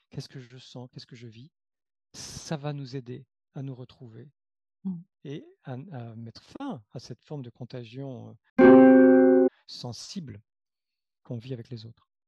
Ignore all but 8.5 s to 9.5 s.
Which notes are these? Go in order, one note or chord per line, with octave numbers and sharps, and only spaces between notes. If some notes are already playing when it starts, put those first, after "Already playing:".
C4 F#4 G4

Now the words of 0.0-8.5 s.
Qu'est-ce que je sens? Qu'est-ce que je vis? Ça va nous aider à nous retrouver mm. et à, mettre fin à cette forme de contagion euh,